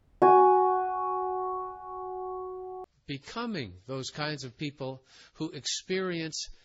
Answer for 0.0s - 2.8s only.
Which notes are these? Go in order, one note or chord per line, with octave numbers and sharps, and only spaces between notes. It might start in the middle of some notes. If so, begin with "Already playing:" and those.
F#4 G#5